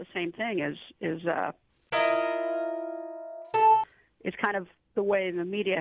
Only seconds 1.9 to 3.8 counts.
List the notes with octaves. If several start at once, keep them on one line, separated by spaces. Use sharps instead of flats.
E4 F4 A#4 D#5
A4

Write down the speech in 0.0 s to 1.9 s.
the same thing is is uh,